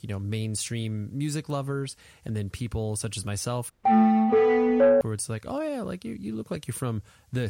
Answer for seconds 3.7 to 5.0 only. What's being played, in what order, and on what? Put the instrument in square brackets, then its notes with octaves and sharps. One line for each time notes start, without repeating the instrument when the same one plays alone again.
[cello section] A3 [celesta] G5
[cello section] B3 [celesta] A4
[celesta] C#5